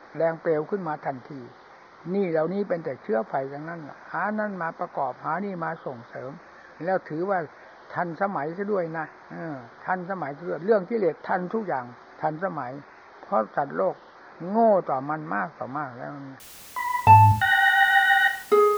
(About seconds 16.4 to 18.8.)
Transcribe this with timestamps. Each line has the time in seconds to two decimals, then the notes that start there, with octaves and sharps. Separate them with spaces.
16.76 B5
17.07 G#2 A5
17.41 G5 F#6 A#6
18.52 G#4